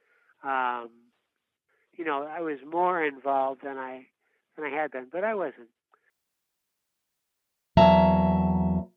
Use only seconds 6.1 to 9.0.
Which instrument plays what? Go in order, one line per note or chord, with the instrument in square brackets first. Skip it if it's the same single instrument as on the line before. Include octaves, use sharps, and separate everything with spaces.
[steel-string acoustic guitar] E2 F#3 A#3 E5 A5 A#5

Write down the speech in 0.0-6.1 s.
Um, you know, I was more involved than I than I had been, but I wasn't